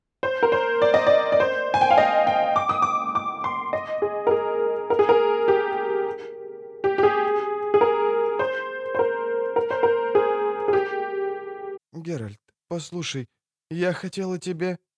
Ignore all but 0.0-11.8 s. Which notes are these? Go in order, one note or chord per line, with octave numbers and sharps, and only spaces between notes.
C5
A#4
C5
D5
D#5
D5
D5
C5
G#5
G5
F5
D#5
G5
D6
D#6
D6
D6
C6
D#5
G#4
A#4
G#4
A#4
G#4
A#4
G4
G4
G4
G#4
G#4
A#4
C5
C5
A#4
A#4
C5
A#4
G#4
G#4
G4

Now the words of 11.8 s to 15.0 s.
Геральт, послушай, я хотела тебе...»